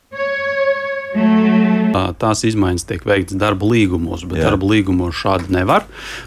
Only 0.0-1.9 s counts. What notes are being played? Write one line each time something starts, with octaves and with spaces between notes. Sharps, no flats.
C#5
F#3 A3